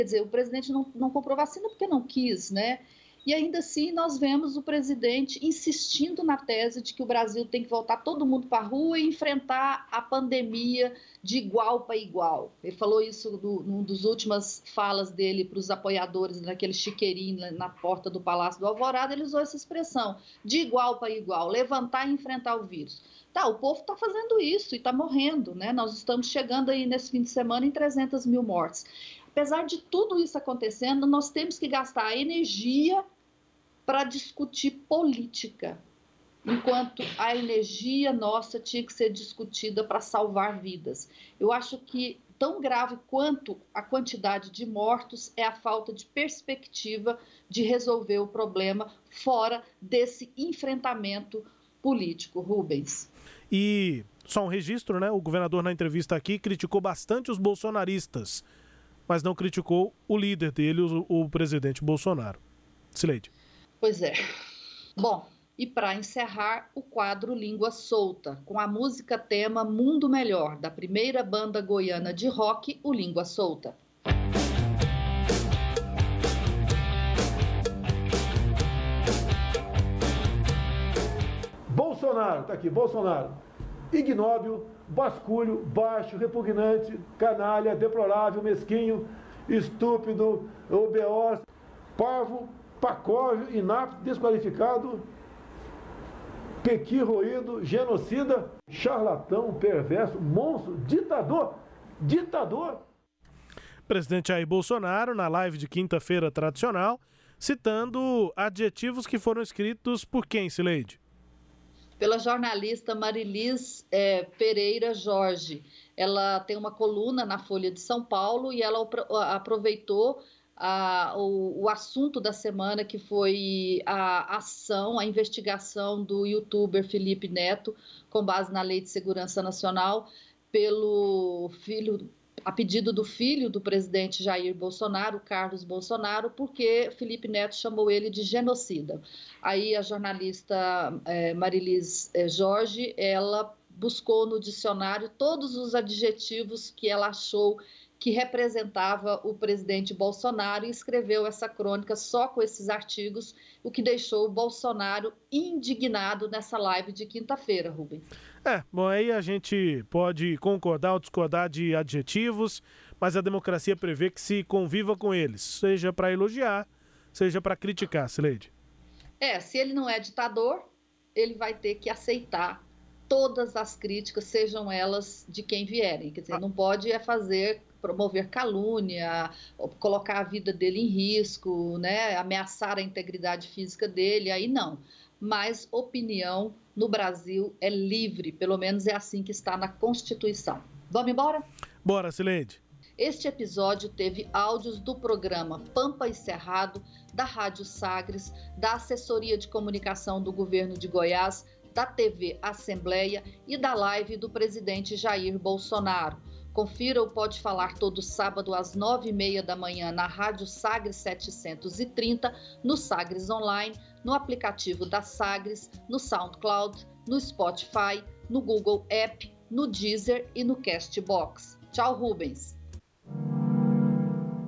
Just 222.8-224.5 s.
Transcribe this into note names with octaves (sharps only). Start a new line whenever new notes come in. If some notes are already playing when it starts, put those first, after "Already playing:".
D3 E3 G3 A#3